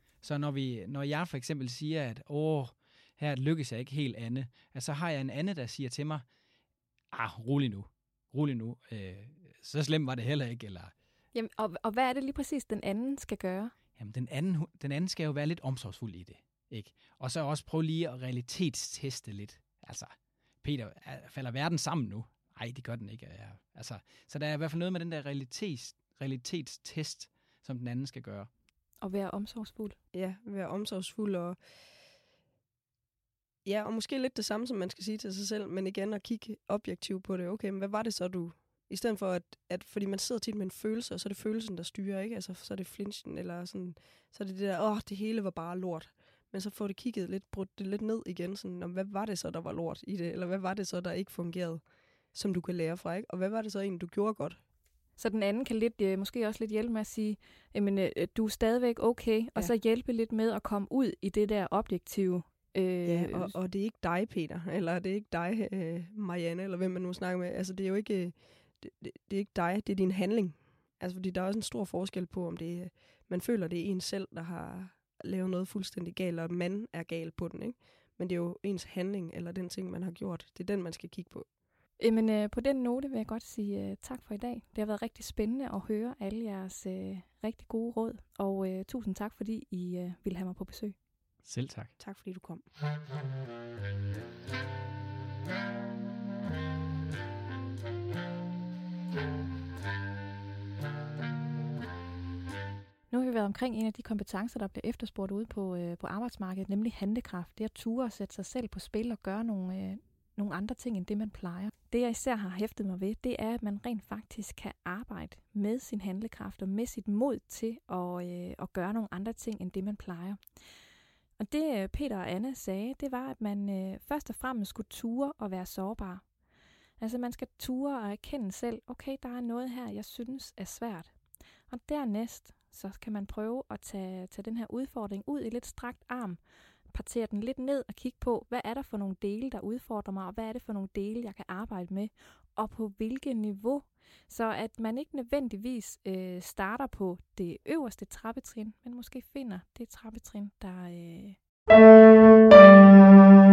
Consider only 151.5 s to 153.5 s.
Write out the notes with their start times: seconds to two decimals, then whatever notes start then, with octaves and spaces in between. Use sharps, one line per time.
151.70 A3 E5
152.51 G3 D5